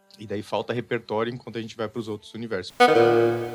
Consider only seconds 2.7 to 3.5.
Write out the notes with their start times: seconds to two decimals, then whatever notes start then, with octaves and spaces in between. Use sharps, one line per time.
2.80 B3
2.88 D#3
2.95 A#2